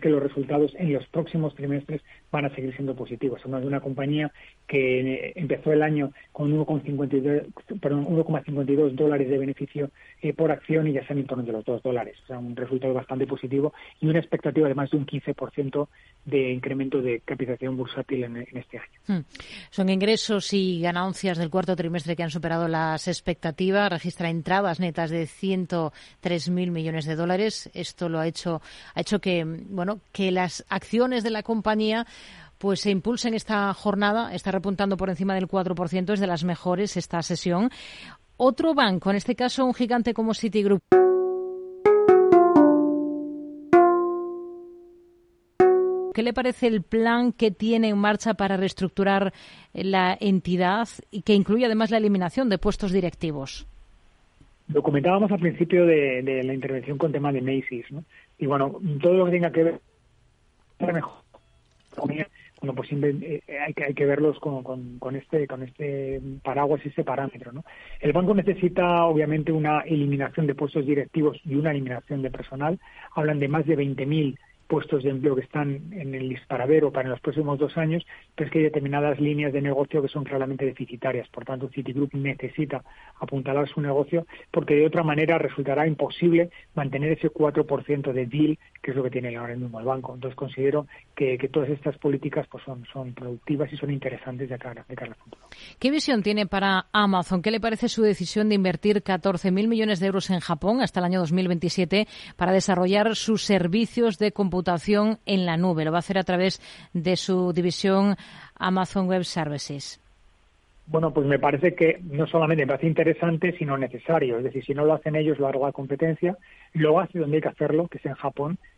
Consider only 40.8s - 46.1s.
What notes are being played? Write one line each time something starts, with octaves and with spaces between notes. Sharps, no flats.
F#4
G#4
F#4
F4
D4
F4
F#4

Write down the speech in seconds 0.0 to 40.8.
que los resultados en los próximos trimestres van a seguir siendo positivos. Somos de una compañía que empezó el año con 1,52 dólares de beneficio eh, por acción y ya están en torno de los 2 dólares. O sea, un resultado bastante positivo y una expectativa de más de un 15% de incremento de capitalización bursátil en, este año. Hmm. Son ingresos y ganancias del cuarto trimestre que han superado las expectativas. Registra entradas netas de 103.000 millones de dólares. Esto lo ha hecho ha hecho que, bueno, que las acciones de la compañía pues se impulsen esta jornada, está repuntando por encima del 4%, es de las mejores esta sesión. Otro banco, en este caso un gigante como Citigroup,